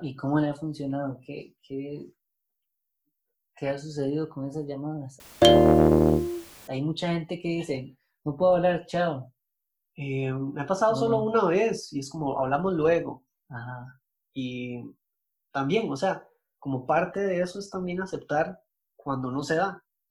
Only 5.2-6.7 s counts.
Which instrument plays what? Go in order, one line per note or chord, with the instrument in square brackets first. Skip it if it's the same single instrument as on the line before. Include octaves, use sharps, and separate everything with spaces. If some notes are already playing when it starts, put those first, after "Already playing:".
[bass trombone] D#2 [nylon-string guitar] F4 [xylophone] D5 G7